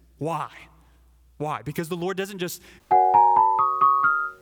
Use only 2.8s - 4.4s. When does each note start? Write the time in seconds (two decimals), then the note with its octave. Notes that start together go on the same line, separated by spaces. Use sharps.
2.91 F#4 A#4 C#5 F#5 G#5
3.14 G#5 A#5
3.36 A5 B5
3.59 C#6 D#6
3.81 C#6 D#6
4.03 D#6 F6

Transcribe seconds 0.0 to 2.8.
Why? Why? Because the Lord doesn't just